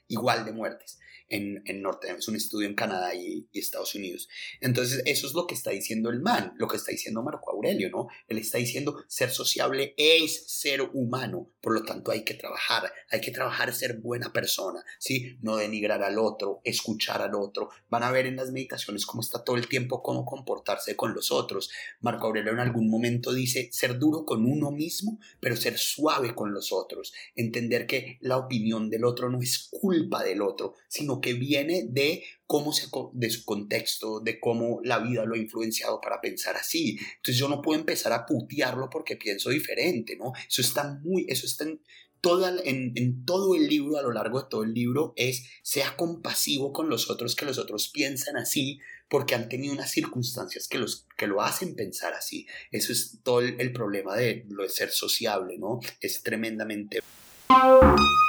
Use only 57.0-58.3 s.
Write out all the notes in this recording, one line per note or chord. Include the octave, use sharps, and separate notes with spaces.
C4
D2
D#6